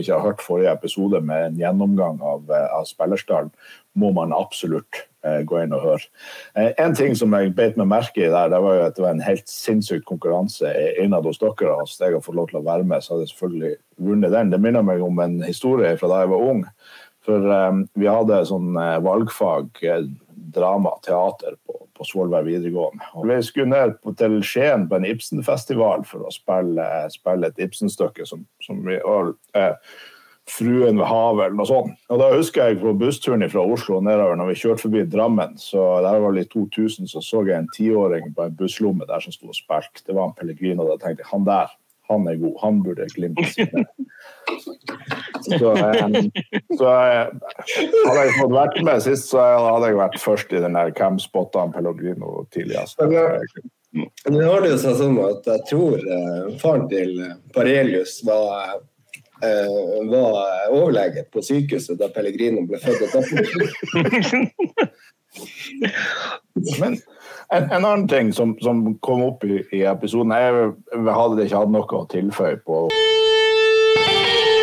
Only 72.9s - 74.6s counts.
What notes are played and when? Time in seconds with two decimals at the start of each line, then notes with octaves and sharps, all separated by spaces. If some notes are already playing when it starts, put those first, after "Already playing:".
Already playing: A4
73.96 A4
74.08 G4
74.23 A#4
74.39 A4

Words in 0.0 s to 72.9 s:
ikke har hørt forrige episode med en gjennomgang av, eh, av spillerstallen, må man absolutt gå inn og høre. Eh, en ting som jeg beit meg merke i der, det var jo at det var en helt sinnssyk konkurranse innad hos dere. og Hvis jeg har fått lov til å være med, så hadde jeg selvfølgelig vunnet den. Det minner meg om en historie fra da jeg var ung. For um, vi hadde sånn valgfag, drama, teater på, på Svolvær videregående. Og vi skulle ned på, til Skien på en Ibsen-festival for å spille, spille et Ibsen-stykke som, som vi og, uh, Fruen ved havet eller noe sånt. Og da husker jeg på bussturen fra Oslo nedover når vi kjørte forbi Drammen, så der var det i 2000, så så jeg en tiåring på en busslomme der som sto og spilte. Det var en Pellegrino. Da tenkte jeg han der, han er god. Han burde glimte sine. Så, um, så jeg, hadde jeg fått vært med sist, så hadde jeg vært først i den der Hvem spotta en Pellegrino tidligst? Nå har det jo seg sånn at jeg tror eh, faren til Parelius var, eh, var overlege på sykehuset da Pellegrino ble født. Men en, en annen ting som, som kom opp i, i episoden jeg hadde ikke hatt noe å tilføye på,